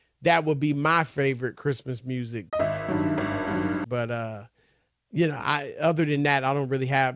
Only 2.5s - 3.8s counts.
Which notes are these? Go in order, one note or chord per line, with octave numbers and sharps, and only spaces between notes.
D#5
G#1 E5
G2 D#3 F#3
G#1
G2 D#3 F#3